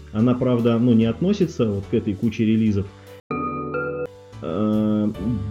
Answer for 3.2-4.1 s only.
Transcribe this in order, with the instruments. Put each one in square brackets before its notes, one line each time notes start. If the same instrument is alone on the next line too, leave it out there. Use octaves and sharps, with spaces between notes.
[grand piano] E2 D3 F#3 B3 [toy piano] A4
[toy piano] B4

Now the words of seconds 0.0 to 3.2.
Она, правда, ну, не относится вот к этой куче релизов.